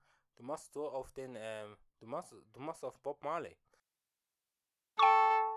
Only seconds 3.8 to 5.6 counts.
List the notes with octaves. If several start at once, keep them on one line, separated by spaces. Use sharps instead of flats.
A4 G5 C#6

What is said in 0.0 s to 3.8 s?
Du machst so auf den, ähm, du machst, du machst auf Bob Marley.